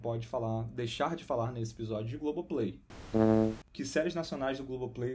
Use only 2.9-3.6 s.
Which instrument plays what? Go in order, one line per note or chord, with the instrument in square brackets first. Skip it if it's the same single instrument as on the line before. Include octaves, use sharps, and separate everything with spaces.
[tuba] A2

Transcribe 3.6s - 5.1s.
Que séries nacionais do Globoplay